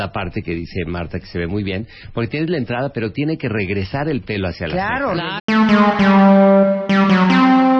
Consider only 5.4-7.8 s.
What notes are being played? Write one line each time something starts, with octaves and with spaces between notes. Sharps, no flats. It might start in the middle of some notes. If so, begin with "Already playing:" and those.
A3
G#3
G3
G3
F#3
C4